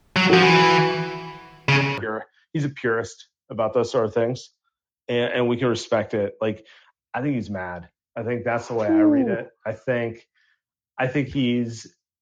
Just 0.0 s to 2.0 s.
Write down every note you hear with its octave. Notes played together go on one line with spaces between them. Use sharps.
F#3
F3 F#4
E3
C#3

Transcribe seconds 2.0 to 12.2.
a pure he's a purist about those sort of things. And, and we can respect it. Like I think he's mad. I think that's the way Ooh. I read it. I think I think he's